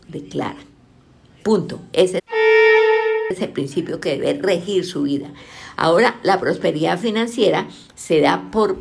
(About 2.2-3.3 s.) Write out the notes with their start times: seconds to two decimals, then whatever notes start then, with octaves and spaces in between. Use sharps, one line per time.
2.33 A4 A#4